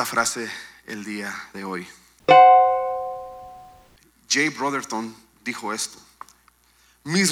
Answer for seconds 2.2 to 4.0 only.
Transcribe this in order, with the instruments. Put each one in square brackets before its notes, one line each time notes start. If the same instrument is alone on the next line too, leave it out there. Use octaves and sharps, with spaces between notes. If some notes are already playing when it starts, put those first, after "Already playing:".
[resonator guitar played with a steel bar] C5 F#5